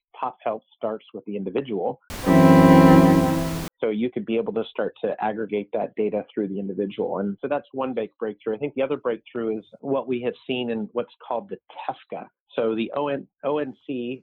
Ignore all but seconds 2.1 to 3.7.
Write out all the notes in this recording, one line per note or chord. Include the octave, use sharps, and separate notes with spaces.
F#2 E3 C4 E4